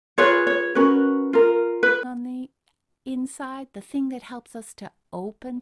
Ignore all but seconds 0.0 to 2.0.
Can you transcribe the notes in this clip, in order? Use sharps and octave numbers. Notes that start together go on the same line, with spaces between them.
F4 G#4 B4 C#5
C#5
C#4 F#4 A#4 B4
F4 A#4
B4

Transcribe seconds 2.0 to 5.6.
on the inside, the thing that helps us to open